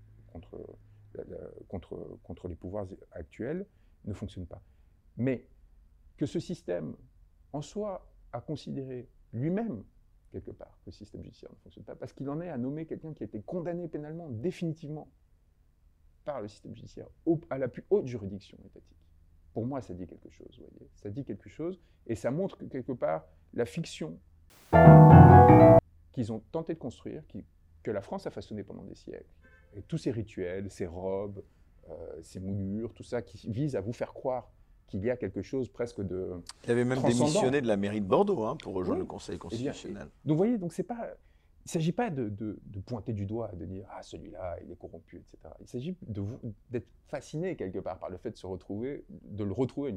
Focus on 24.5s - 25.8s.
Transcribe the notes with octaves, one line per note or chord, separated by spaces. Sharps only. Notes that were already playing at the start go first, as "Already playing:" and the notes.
E2 A4 D5 E5 F5 A6
D#3 G3 A3 B3 F#4 A4
F1 A#1 F#2 F#6 E7
F#4 G4 B4 G#5
B1 A2 D#4 A#6 C#7 D7
E5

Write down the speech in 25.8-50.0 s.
qu'ils ont tenté de construire, que la France a façonné pendant des siècles, et tous ces rituels, ces robes, euh, ces moulures, tout ça, qui vise à vous faire croire qu'il y a quelque chose presque de. Il avait même démissionné de la mairie de Bordeaux hein, pour rejoindre Oui. le Conseil Eh bien, constitutionnel. Donc, vous voyez, donc c'est pas. Il ne s'agit pas de, pointer du doigt, de dire ah celui-là il est corrompu, etc. Il s'agit d'être fasciné quelque part par le fait de se retrouver, de le retrouver à une